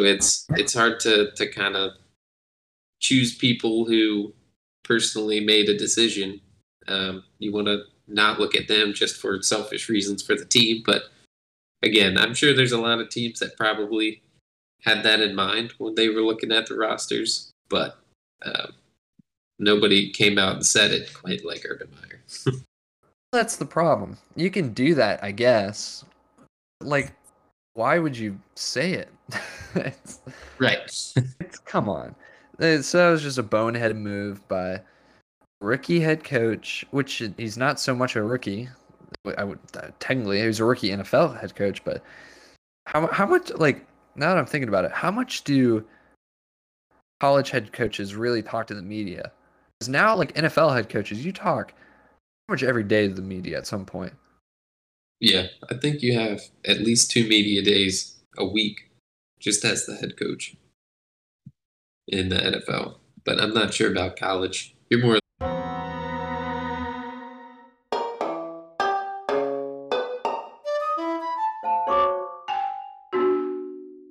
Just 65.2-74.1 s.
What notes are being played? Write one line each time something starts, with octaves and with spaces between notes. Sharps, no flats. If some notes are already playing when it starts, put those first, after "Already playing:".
E2 F3 G3 B3 C4 F#5 A#5 C#6
A#4
E3
G4
C#3
B4
A#5
D5
D#6
E4
B5
A5
C5 F5 A5
F#4 C5 C#5 C#6 D6
G5 G#5
B3 D4 F#4